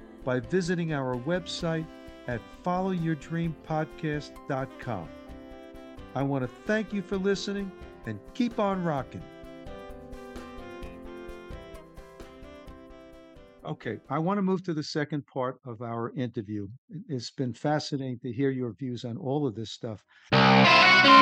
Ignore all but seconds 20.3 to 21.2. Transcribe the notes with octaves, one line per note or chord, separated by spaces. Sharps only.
C2
E4 F4
F#4 F#5
C#4 C6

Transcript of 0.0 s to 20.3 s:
by visiting our website at followyourdreampodcast.com. I want to thank you for listening and keep on rocking. Okay, I want to move to the second part of our interview. It's been fascinating to hear your views on all of this stuff,